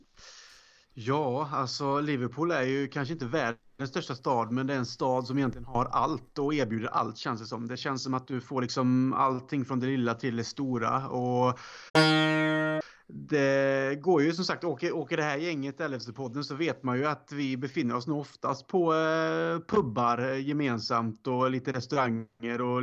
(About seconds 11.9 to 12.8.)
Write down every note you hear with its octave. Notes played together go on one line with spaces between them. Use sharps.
D#3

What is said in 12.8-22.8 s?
det går ju som sagt, åker, åker det här gänget LFC-podden så vet man ju att vi befinner oss nog oftast på eh, pubbar eh, gemensamt och lite restauranger och